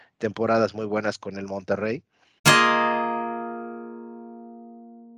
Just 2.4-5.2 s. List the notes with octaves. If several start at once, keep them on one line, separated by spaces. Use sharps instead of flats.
A#3 F4 G#4 D#5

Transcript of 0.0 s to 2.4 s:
temporadas muy buenas con el Monterrey.